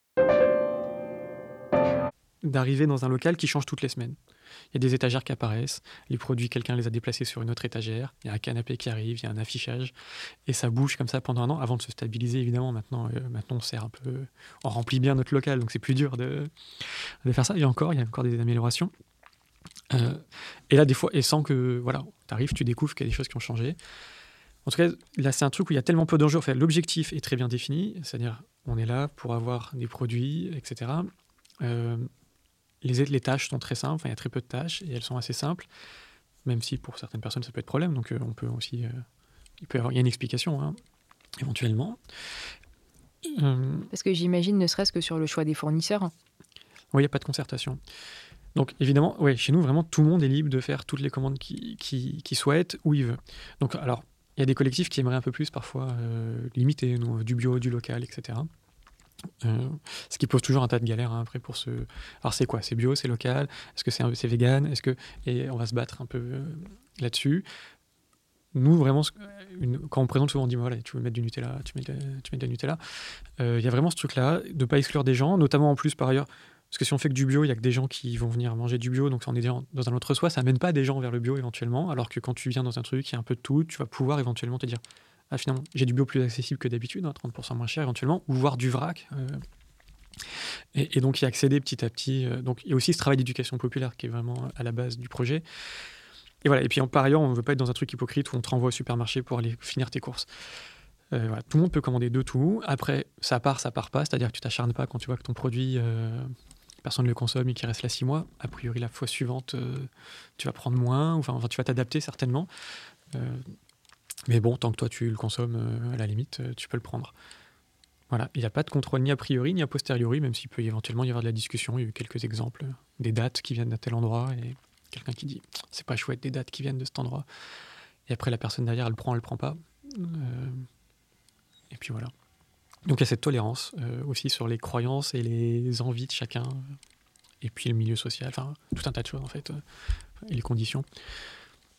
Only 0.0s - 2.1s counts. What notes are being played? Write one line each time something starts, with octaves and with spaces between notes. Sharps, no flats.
D3 F3 C4 D#4 G4 C5
D5
C5
G1 F2 C3 F3 C4 D5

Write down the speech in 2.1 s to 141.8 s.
d'arriver dans un local qui change toutes les semaines. Il y a des étagères qui apparaissent, les produits, quelqu'un les a déplacés sur une autre étagère, il y a un canapé qui arrive, il y a un affichage, et ça bouge comme ça pendant un an, avant de se stabiliser évidemment. Maintenant, euh, maintenant on sert un peu, on remplit bien notre local, donc c'est plus dur de, de faire ça. A encore, il y a encore des améliorations. Euh, et là, des fois, et sans que, voilà, tu arrives, tu découvres qu'il y a des choses qui ont changé. En tout cas, là, c'est un truc où il y a tellement peu d'enjeux. Enfin, l'objectif est très bien défini, c'est-à-dire, on est là pour avoir des produits, etc. les, les tâches sont très simples, il y a très peu de tâches et elles sont assez simples, même si pour certaines personnes ça peut être problème. Donc euh, on peut aussi, euh, il peut y avoir, il y a une explication hein, éventuellement. Euh, Parce que j'imagine, ne serait-ce que sur le choix des fournisseurs. Oui, il n'y a pas de concertation. Donc évidemment, ouais, chez nous, vraiment, tout le monde est libre de faire toutes les commandes qu'il qui, qui souhaite, où il veut. Donc alors, il y a des collectifs qui aimeraient un peu plus parfois limiter, du bio, du local, etc. Euh, ce qui pose toujours un tas de galères hein, après pour ce. Alors c'est quoi? C'est bio, c'est local? Est-ce que c'est vegan? Est-ce que et on va se battre un peu euh, là-dessus. Nous vraiment, quand on présente souvent on dit voilà tu veux mettre du Nutella, tu mets de, tu mets de la Nutella. Euh, il y a vraiment ce truc-là de pas exclure des gens, notamment en plus par ailleurs. Parce que si on fait que du bio, il y a que des gens qui vont venir manger du bio, donc on est dans un autre soi, ça amène pas des gens vers le bio éventuellement, alors que quand tu viens dans un truc, il y a un peu de tout, tu vas pouvoir éventuellement te dire ah, finalement, j'ai du bio plus accessible que d'habitude, 30% hein, moins cher éventuellement, ou voir du vrac. Euh. et, donc y accéder petit à petit. Euh, donc il y a aussi ce travail d'éducation populaire qui est vraiment à la base du projet. Et voilà. Et puis par ailleurs, on ne veut pas être dans un truc hypocrite où on te renvoie au supermarché pour aller finir tes courses. Euh. Tout le monde peut commander de tout. Après, ça part, ça part pas. C'est-à-dire que tu t'acharnes pas quand tu vois que ton produit, personne ne le consomme et qu'il reste là six mois. A priori, la fois suivante, tu vas prendre moins. Enfin tu vas t'adapter certainement. Mais bon, tant que toi tu le consommes, euh, à la limite, euh, tu peux le prendre. Voilà, il n'y a pas de contrôle ni a priori ni a posteriori, même s'il peut éventuellement y avoir de la discussion. Il y a eu quelques exemples, des dates qui viennent d'un tel endroit et quelqu'un qui dit c'est pas chouette des dates qui viennent de cet endroit. Et après la personne derrière elle prend, elle prend pas. Euh, et puis voilà. Donc il y a cette tolérance aussi sur les croyances et les envies de chacun. Et puis le milieu social, enfin tout un tas de choses en fait, et les conditions.